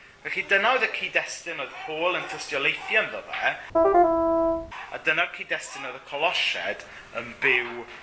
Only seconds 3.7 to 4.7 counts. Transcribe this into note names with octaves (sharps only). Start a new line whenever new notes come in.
E4
G4
F4
E4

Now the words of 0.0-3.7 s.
Felly dyna oedd y cyd-destun oedd Paul yn tystiolaethu ynddo fe,